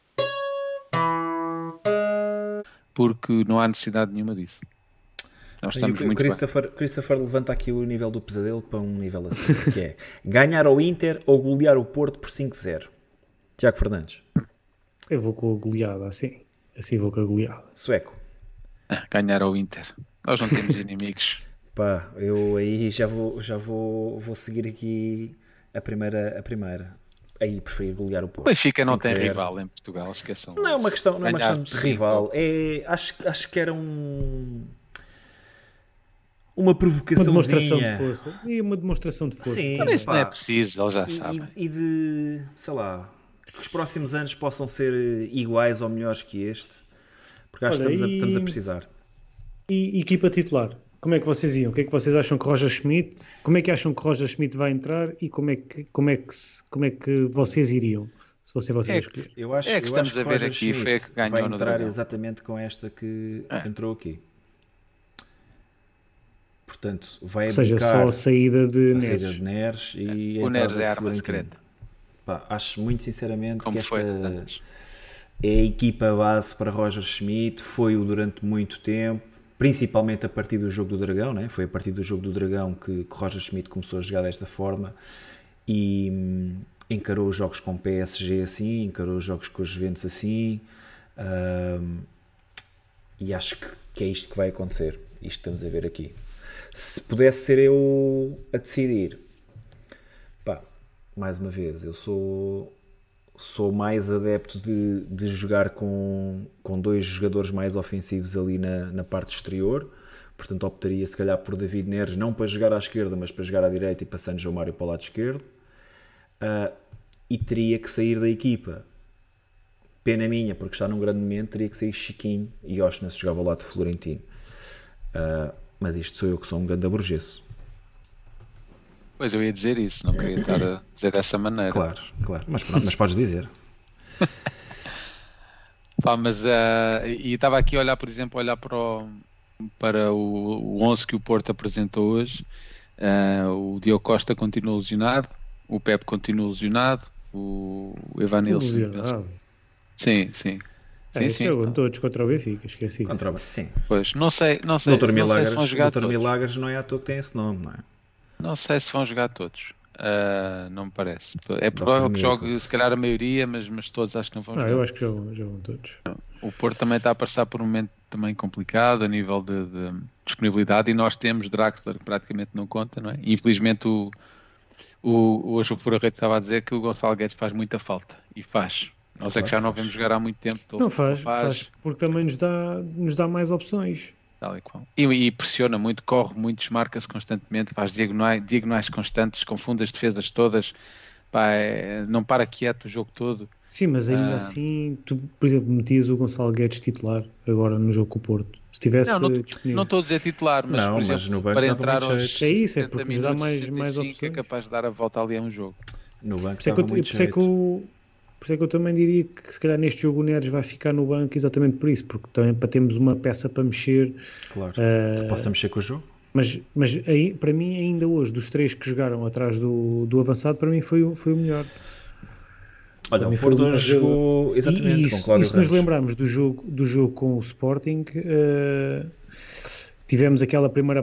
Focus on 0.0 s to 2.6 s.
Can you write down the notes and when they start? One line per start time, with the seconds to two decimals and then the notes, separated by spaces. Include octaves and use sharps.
0.18 C#5
0.93 E3
1.85 G#3